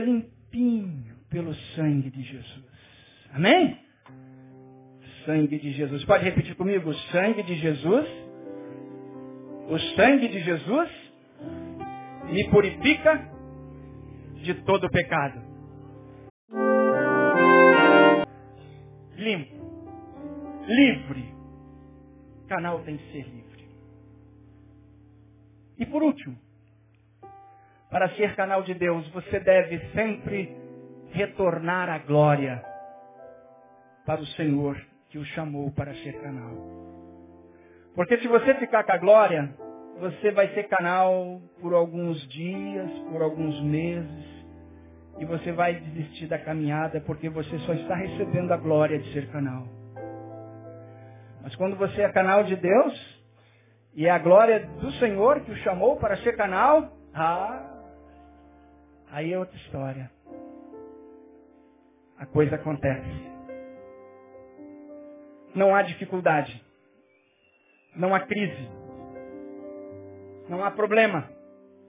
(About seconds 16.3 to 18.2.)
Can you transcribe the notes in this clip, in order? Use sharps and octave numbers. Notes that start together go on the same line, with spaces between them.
A3 C4 G4 C5
C3 D#3 G3 D4
F3 C4 G4 C5
D#3 G3 D4 F4 A#4